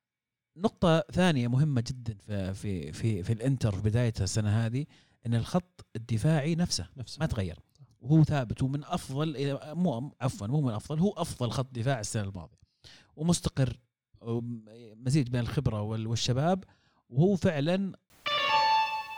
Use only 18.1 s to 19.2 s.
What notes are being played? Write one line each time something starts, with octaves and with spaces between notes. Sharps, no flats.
D5
C#5
A5